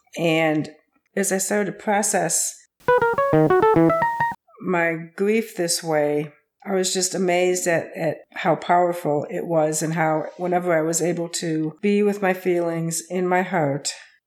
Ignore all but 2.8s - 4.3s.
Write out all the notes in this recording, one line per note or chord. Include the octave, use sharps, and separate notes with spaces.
B4
A#4
C#5
D#3
F#4
A4
E3
E5
A#5
A#5